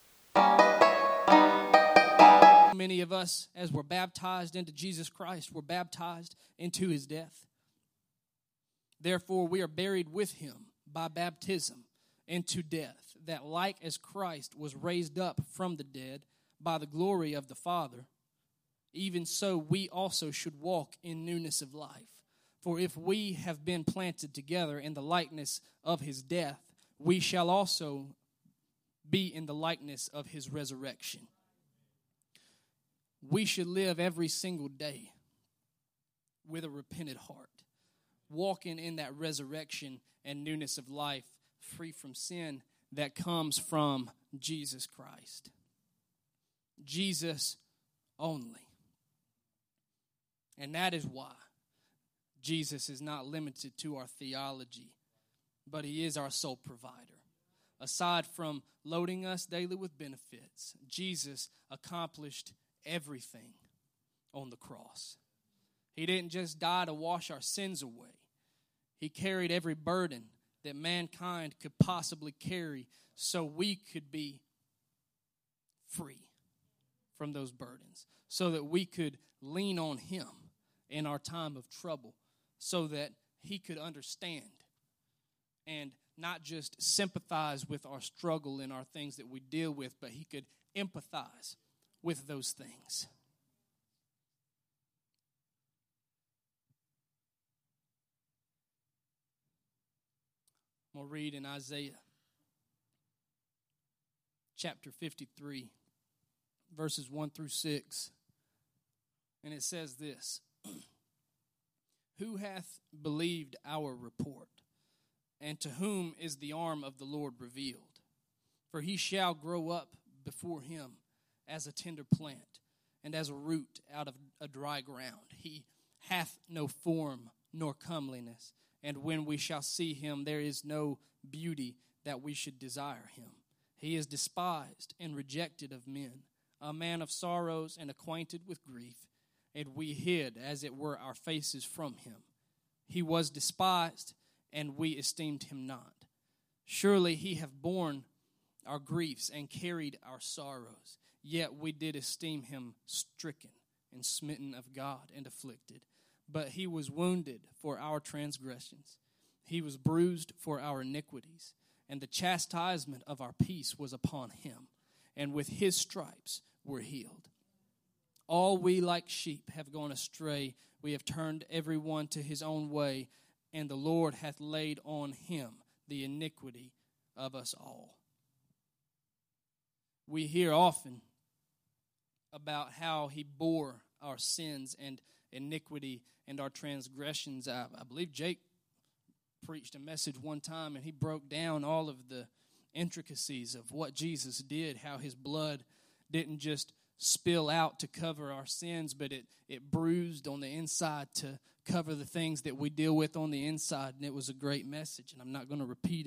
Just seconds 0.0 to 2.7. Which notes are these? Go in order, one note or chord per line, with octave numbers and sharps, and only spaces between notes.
G3 A#3 C#4
B4 D#5
C#5 E5
G3 B3 D#4
D#5 G5
D#5 G5
G3 B3 D#4 E5 G#5
E5 G#5